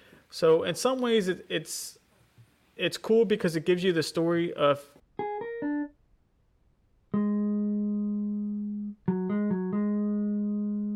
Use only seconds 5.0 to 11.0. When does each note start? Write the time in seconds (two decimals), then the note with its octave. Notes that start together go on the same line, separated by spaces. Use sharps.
5.19 G#4
5.41 A#4
5.62 D4
7.14 G#3
9.08 F#3
9.30 G#3
9.51 F#3
9.73 G#3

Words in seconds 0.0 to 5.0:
So in some ways, it, it's it's cool because it gives you the story of